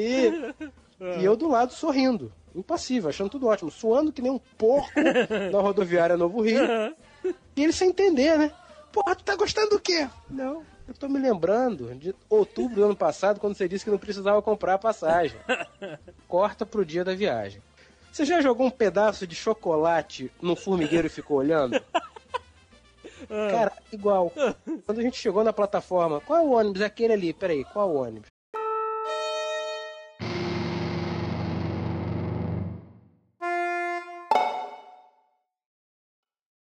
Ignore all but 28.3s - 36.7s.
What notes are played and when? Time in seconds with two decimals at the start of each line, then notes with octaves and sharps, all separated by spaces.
28.54 A4 A5 E6
29.06 D#5
30.21 F#2 A#2 E3 G3 E4 F4
33.42 F4
34.31 F#5 A5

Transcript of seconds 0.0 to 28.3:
ir. E eu do lado sorrindo, impassível, achando tudo ótimo, suando que nem um porco na rodoviária Novo Rio. E ele sem entender, né? Porra, tu tá gostando do quê? Não, eu tô me lembrando de outubro do ano passado, quando você disse que não precisava comprar a passagem. Corta pro dia da viagem. Você já jogou um pedaço de chocolate no formigueiro e ficou olhando? Ah. Cara, igual. Quando a gente chegou na plataforma, qual é o ônibus? Aquele ali, peraí, qual é o ônibus?